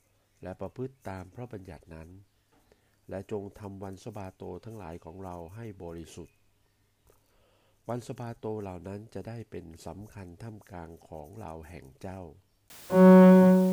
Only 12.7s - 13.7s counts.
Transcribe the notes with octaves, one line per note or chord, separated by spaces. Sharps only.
F#3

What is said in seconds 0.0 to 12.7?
และประพฤติตามพระบัญญัตินั้นและจงทำวันสบาโตทั้งหลายของเราให้บริสุทธิ์วันสบาโตเหล่านั้นจะได้เป็นสำคัญท่ามกลางของเราแห่งเจ้า